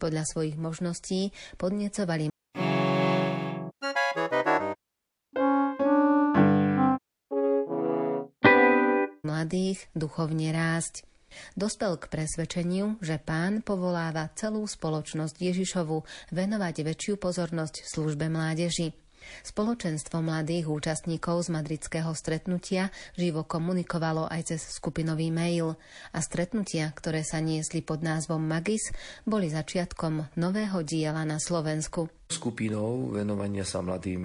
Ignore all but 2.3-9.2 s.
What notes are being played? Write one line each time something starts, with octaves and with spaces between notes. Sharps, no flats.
C#3 E3 F#3
C#4 F6
C#5 F5 G#5 B5
E3 G#4 C#5
C3 D#4 B4 D#5
D#3 D4 E4 F#4 C#5
G2 D#4
C#4 C5
C#4 D4
G2 D3
C4
C#4 G#4
C#3 E3 B3
B3 C4 D4 G4 B4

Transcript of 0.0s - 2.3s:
podľa svojich možností podnecovali